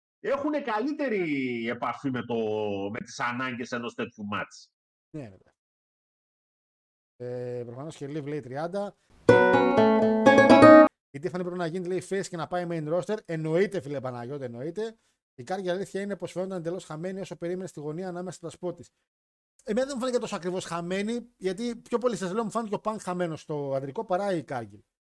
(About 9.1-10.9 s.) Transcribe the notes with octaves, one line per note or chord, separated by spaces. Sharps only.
F#3 B4
C#4
A3
A3
C#4 C#5
C#5
C#4 E4
D#4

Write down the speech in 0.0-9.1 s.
έχουν καλύτερη επαφή με, το, με τις ανάγκες ενός τέτοιου μάτς. Ναι, ρε. Ε, Προφανώς και Liv λέει 30.